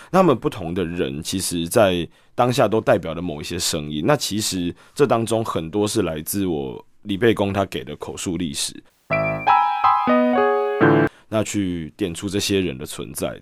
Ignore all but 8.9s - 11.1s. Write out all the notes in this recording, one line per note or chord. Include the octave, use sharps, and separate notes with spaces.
G#1 E5 D7
G5 G#5 A#5 B5 E6
G5 G#5 B5 C6 D#6 E6
B3 D#5
G#4 C#5 F#5
A2 D3 E3 F4 G6